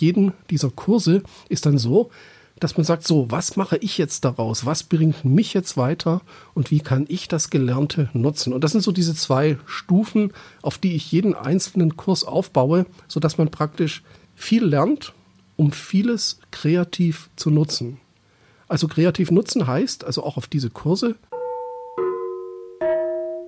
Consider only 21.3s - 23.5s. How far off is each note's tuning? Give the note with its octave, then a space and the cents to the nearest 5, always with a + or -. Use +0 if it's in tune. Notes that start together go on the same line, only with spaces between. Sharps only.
B4 +0 A5 +25
F#4 +0 A#4 -5
F4 +0 D#5 +40